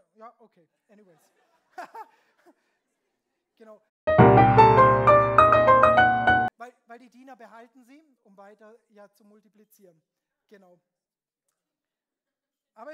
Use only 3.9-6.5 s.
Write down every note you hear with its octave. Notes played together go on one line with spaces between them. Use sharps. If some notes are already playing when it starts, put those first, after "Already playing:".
D#5
C2 A#2 G3 A#3 F#5
G4 G5
A4 A5
C5 C6
D5 D6
D#5 D#6
D#5 D#6
C5 C6
D#5 D#6
F#5 F#6
F#5 F#6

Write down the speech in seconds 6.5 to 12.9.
weil, weil die Diener behalten sie, um weiter ja zu multiplizieren. Genau. Aber